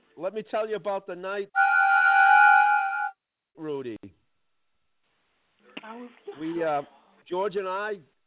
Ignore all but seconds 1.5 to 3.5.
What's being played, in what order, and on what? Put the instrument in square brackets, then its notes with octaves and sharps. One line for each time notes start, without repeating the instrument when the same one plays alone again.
[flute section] G5 G#5 F6 F#6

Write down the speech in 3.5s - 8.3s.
Rudy. We uh, George and I,